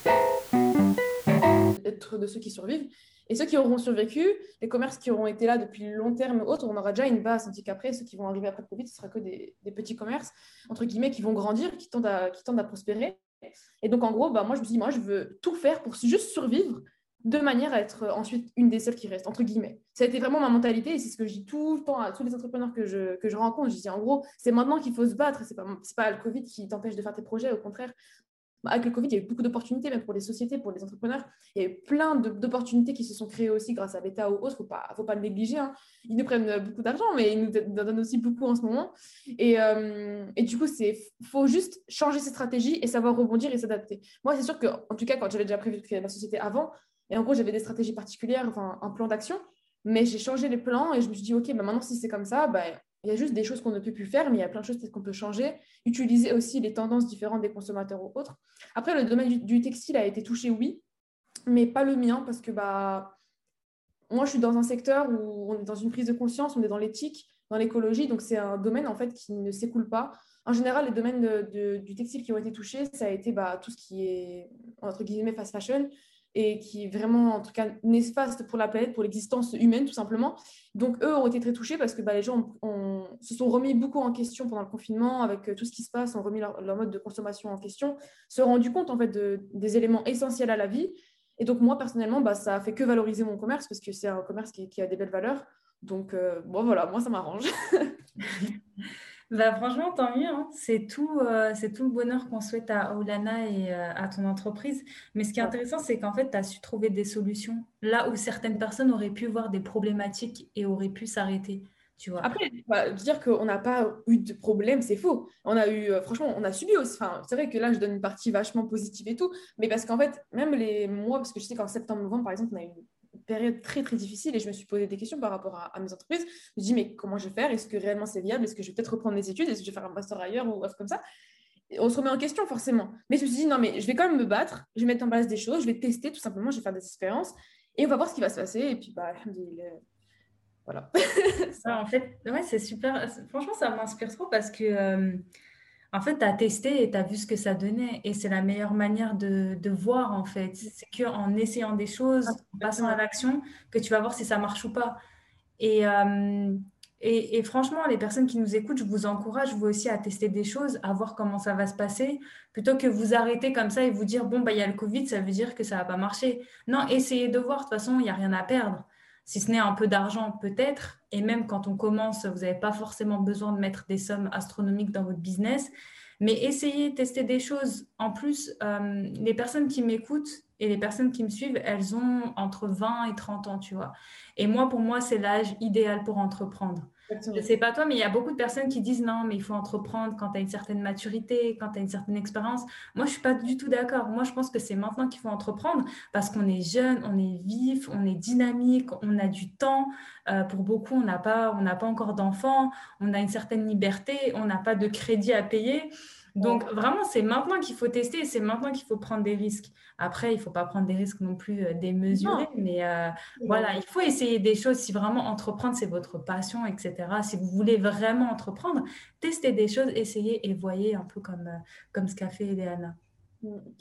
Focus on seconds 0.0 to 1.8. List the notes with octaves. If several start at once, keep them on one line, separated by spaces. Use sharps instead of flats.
G#4 B4 C5 E5 A5 A#5
B3 F#4
G3 D4
B4
D#3 G3 A3 C#5 D5
G#2 E4 F#4 E5 A#5 B5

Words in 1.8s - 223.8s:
être de ceux qui survivent. Et ceux qui auront survécu, les commerces qui auront été là depuis long terme autres, on aura déjà une base, tandis qu'après, ceux qui vont arriver après le Covid, ce sera que des, petits commerces, entre guillemets, qui vont grandir, qui tendent à, prospérer. Et donc, en gros, bah, moi, je me dis, moi, je veux tout faire pour juste survivre de manière à être ensuite une des seules qui reste, entre guillemets. Ça a été vraiment ma mentalité et c'est ce que je dis tout le temps à tous les entrepreneurs que je, que je rencontre. Je dis, en gros, c'est maintenant qu'il faut se battre. C'est pas, pas le Covid qui t'empêche de faire tes projets. Au contraire, avec le Covid, il y a eu beaucoup d'opportunités, même pour les sociétés, pour les entrepreneurs. Il y a eu plein d'opportunités qui se sont créées aussi grâce à l'État ou autres. Il ne faut pas, le négliger. Hein. Ils nous prennent beaucoup d'argent, mais ils nous donnent aussi beaucoup en ce moment. Et, euh, du coup, il faut juste changer ses stratégies et savoir rebondir et s'adapter. Moi, c'est sûr que, en tout cas, quand j'avais déjà prévu de créer ma société avant, et en gros, j'avais des stratégies particulières, enfin, un plan d'action, mais j'ai changé les plans et je me suis dit, OK, bah, maintenant, si c'est comme ça, bah, il y a juste des choses qu'on ne peut plus faire, mais il y a plein de choses qu'on peut changer. Utiliser aussi les tendances différentes des consommateurs ou autres. Après, le domaine du, textile a été touché, oui, mais pas le mien, parce que bah, moi, je suis dans un secteur où on est dans une prise de conscience, on est dans l'éthique, dans l'écologie, donc c'est un domaine en fait qui ne s'écoule pas. En général, les domaines du textile qui ont été touchés, ça a été bah, tout ce qui est entre guillemets fast fashion, et qui est vraiment, en tout cas, néfaste pour la planète, pour l'existence humaine, tout simplement. Donc, eux ont été très touchés parce que bah, les gens se sont remis beaucoup en question pendant le confinement, avec euh, tout ce qui se passe, ont remis leur, mode de consommation en question, se rendu compte, en fait, de, des éléments essentiels à la vie. Et donc, moi, personnellement, bah, ça a fait que valoriser mon commerce parce que c'est un commerce qui, a des belles valeurs. Donc, euh, bon, voilà, moi, ça m'arrange. Bah, franchement, tant mieux. Hein. C'est tout, euh, c'est tout le bonheur qu'on souhaite à Olana et euh, à ton entreprise. Mais ce qui est intéressant, c'est qu'en fait, tu as su trouver des solutions là où certaines personnes auraient pu voir des problématiques et auraient pu s'arrêter. Tu vois. Après, bah, dire qu'on n'a pas eu de problème, c'est faux. On a eu, euh, franchement, on a subi aussi. Enfin, c'est vrai que là, je donne une partie vachement positive et tout, mais parce qu'en fait, même les mois, parce que je sais qu'en septembre, novembre, par exemple, on a eu période très très difficile et je me suis posé des questions par rapport à, mes entreprises. Je me dis mais comment je vais faire? Est-ce que réellement c'est viable? Est-ce que je vais peut-être reprendre mes études? Est-ce que je vais faire un master ailleurs ou autre comme ça? On se remet en question forcément. Mais je me suis dit non mais je vais quand même me battre, je vais mettre en place des choses, je vais tester tout simplement, je vais faire des expériences. Et on va voir ce qui va se passer. Et puis bah voilà. en fait, ouais, c'est super. Franchement, ça m'inspire trop parce que euh, en fait, tu as testé et tu as vu ce que ça donnait. Et c'est la meilleure manière de, voir, en fait. C'est qu'en essayant des choses, en passant à l'action, que tu vas voir si ça marche ou pas. Euh, et, et, franchement, les personnes qui nous écoutent, je vous encourage, vous aussi, à tester des choses, à voir comment ça va se passer, plutôt que vous arrêter comme ça et vous dire, bon, bah, il y a le Covid, ça veut dire que ça va pas marcher. Non, essayez de voir. De toute façon, il n'y a rien à perdre si ce n'est un peu d'argent peut-être. Et même quand on commence, vous n'avez pas forcément besoin de mettre des sommes astronomiques dans votre business. Mais essayez, tester des choses. En plus, euh, les personnes qui m'écoutent et les personnes qui me suivent, elles ont entre 20 et 30 ans, tu vois. Et moi, pour moi, c'est l'âge idéal pour entreprendre. Je ne sais pas toi, mais il y a beaucoup de personnes qui disent non, mais il faut entreprendre quand tu as une certaine maturité, quand tu as une certaine expérience. Moi, je suis pas du tout d'accord. Moi, je pense que c'est maintenant qu'il faut entreprendre parce qu'on est jeune, on est vif, on est dynamique, on a du temps. Euh, pour beaucoup, on n'a pas, on n'a pas encore d'enfants, on a une certaine liberté, on n'a pas de crédit à payer. Donc vraiment, c'est maintenant qu'il faut tester, c'est maintenant qu'il faut prendre des risques. Après, il faut pas prendre des risques non plus euh, démesurés, mais euh, voilà, il faut essayer des choses. Si vraiment entreprendre, c'est votre passion, etc. Si vous voulez vraiment entreprendre, testez des choses, essayez et voyez un peu comme, euh, comme ce qu'a fait Léana. Mm.